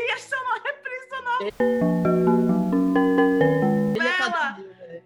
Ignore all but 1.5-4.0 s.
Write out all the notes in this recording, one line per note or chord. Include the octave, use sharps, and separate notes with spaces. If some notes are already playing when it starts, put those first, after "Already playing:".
A#3 B4
F3
F3 F#4
A#3
F#3
C#4
C#4 A#4
C#4 A#4
D#3 B4
G#3